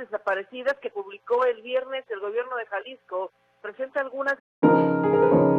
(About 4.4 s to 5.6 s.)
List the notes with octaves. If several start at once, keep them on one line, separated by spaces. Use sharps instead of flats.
C#3 F3 B3 D#4 A#4
G#4
A#4
B4
C#3 F3 B3 D#4 C#5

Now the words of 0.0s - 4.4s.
desaparecidas que publicó el viernes el gobierno de Jalisco presenta algunas